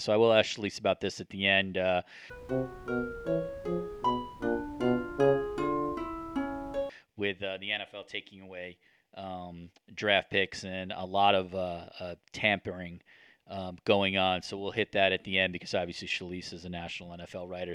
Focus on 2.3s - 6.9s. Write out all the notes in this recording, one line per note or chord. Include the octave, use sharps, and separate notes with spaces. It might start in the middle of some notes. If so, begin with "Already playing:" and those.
Already playing: B4
C3 F#4
B2 A#4
E3 C#5
F3 G#4
B2 B5
A#2 D4
B2 F4
C#3 G#4
D3 F4
E4
C#4
C#5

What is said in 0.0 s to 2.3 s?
So I will ask Shalise about this at the end, uh,